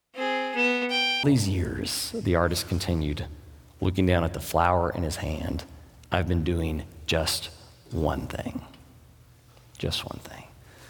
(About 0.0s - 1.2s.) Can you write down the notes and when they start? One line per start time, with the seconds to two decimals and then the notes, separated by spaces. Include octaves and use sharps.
0.15 C4 G#4
0.55 B3
0.90 G5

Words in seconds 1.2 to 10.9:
these years, the artist continued, looking down at the flower in his hand, I've been doing just one thing just one thing.